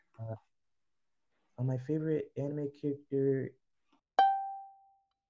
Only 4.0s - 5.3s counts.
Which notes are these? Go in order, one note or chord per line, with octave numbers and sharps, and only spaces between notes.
G5